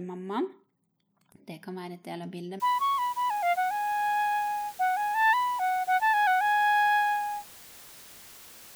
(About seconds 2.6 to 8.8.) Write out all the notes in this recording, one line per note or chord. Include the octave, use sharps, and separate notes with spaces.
B5
C#6
B5
B5
G#5
F5
F#5
G#5
F#5
G#5
A5
B5
F#5
F#5
A5
G#5
F#5
G#5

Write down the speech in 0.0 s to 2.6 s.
mammaen. Det kan være et del av bildet,